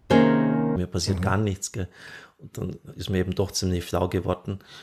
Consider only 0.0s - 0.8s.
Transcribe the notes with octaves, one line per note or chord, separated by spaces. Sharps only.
C3 D#3 A#3 C#4 G#4 C5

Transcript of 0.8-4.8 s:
mir passiert mhm. gar nichts. Gell. Und dann ist mir eben doch ziemlich flau geworden.